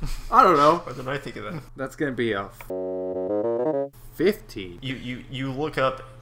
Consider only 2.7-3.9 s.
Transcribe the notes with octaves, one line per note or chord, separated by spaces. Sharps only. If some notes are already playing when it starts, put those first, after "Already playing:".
Already playing: F#2
F#2
G#2
A#2
B2
D#3
C#3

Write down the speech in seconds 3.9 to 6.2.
15. You you you look up